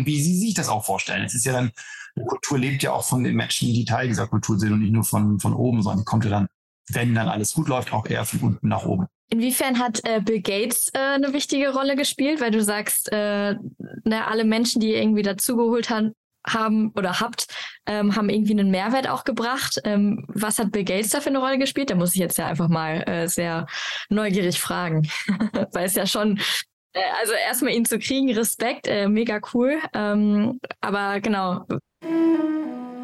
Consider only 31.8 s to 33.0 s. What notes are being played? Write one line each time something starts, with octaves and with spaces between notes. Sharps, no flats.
E4
D#4
B3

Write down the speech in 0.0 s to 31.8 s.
wie Sie sich das auch vorstellen. Es ist ja dann Kultur lebt ja auch von den Menschen, die Teil dieser Kultur sind und nicht nur von, von oben, sondern kommt ja dann, wenn dann alles gut läuft, auch eher von unten nach oben. Inwiefern hat äh, Bill Gates äh, eine wichtige Rolle gespielt? Weil du sagst, äh, ne, alle Menschen, die irgendwie dazugeholt haben, haben oder habt, ähm, haben irgendwie einen Mehrwert auch gebracht. Ähm, was hat Bill Gates da für eine Rolle gespielt? Da muss ich jetzt ja einfach mal äh, sehr neugierig fragen, weil es ja schon also erstmal ihn zu kriegen, Respekt, äh, mega cool. Ähm, aber genau,